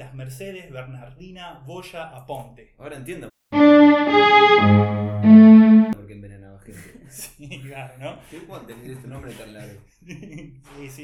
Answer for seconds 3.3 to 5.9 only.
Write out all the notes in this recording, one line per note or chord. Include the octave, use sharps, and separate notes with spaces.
D4
G#4
G#2
A3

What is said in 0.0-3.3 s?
las Mercedes Bernardina Boya Aponte. Ahora entiendo